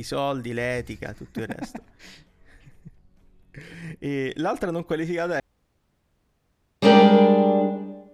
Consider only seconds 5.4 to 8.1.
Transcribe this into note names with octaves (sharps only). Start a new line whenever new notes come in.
G3 G#3 D4 A#4 D5 G5